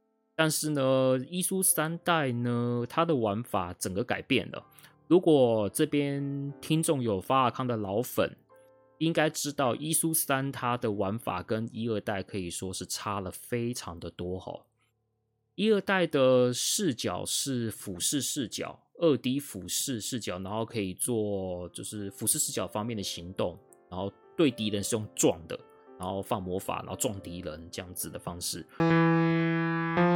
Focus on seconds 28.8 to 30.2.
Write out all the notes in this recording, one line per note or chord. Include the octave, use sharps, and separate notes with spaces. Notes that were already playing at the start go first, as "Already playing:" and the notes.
Already playing: E3
E3
F3